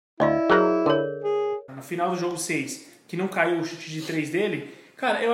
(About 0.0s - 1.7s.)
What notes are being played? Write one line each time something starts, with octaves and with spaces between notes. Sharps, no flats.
D2 E4 D5 D#5 F5
F#3 G#4 A#4 C#5 A#5
D3 A#4 C#5
G#4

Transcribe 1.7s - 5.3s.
no final do jogo 6, que não caiu o chute de 3 dele, cara, eu